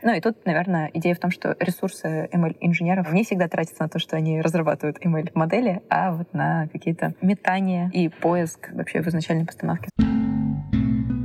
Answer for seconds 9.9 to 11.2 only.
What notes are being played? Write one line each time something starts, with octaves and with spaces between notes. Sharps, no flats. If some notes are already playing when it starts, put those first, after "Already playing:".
G1 G2 D3 A3 C4
B1 A2 A3 C4
B3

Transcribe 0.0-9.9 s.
Ну и тут, наверное, идея в том, что ресурсы ML-инженеров не всегда тратятся на то, что они разрабатывают ML-модели, а вот на какие-то метания и поиск вообще в изначальной постановке